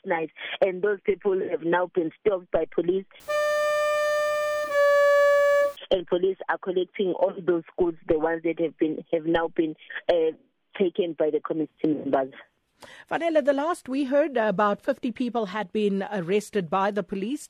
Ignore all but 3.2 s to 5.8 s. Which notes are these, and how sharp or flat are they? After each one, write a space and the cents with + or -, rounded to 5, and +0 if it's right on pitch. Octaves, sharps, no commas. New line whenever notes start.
D5 +30
D5 -45